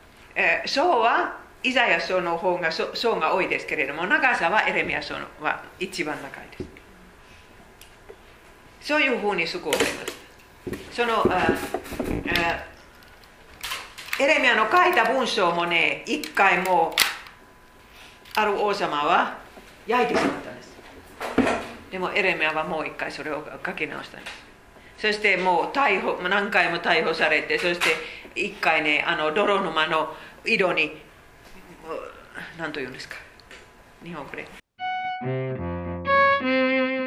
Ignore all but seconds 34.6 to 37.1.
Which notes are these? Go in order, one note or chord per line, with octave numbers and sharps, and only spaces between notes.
F#5
C3
F2
C#5
C4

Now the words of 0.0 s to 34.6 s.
えー、書はイザヤ書の方が書が多いですけれども長さはエレミア書のは一番長いです。そういうふうに救われます。そのああエレミアの書いた文章もね一回もある王様は焼いてしまったんです。でもエレミアはもう一回それを書き直したんです。そしてもう逮捕何回も逮捕されてそして一回ねあの泥沼の色に何と言うんですか。日本語で。